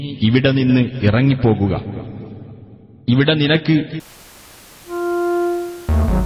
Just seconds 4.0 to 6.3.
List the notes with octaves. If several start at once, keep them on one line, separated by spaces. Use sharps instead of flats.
F4
D#2 A3
G#1 F#3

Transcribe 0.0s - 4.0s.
ഇവിടെ നിന്ന് ഇറങ്ങിപ്പോകുക ഇവിടെ നിനക്ക്